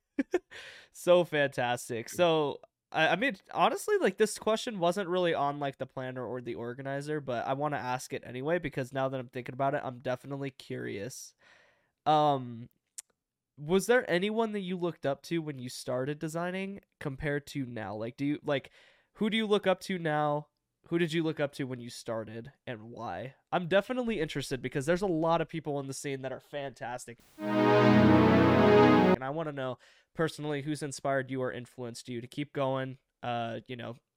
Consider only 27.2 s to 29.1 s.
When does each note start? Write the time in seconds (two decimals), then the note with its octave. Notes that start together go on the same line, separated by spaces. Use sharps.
27.37 B2 G#3 D#4
27.86 F#2 E3 A3
28.34 B2 G#3 D#4 G#4
28.84 F#3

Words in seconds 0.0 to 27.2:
so fantastic. So I, I mean, honestly, like this question wasn't really on like the planner or the organizer, but I want to ask it anyway because now that I'm thinking about it, I'm definitely curious. Um, was there anyone that you looked up to when you started designing compared to now? Like, do you like who do you look up to now? Who did you look up to when you started and why? I'm definitely interested because there's a lot of people in the scene that are fantastic